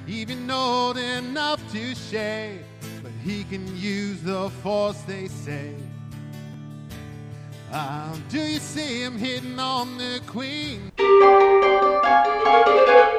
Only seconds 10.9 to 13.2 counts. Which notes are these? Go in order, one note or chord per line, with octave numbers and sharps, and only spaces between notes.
G4 A#4
D5 G5 C6
A#4
D5 G5 C6
D5
F5 G#5 C#6
G#4 D5
A4
F5 G#5 C#6
A#4
G#4 D5
C5
B4 F5 G#5 C#6
A4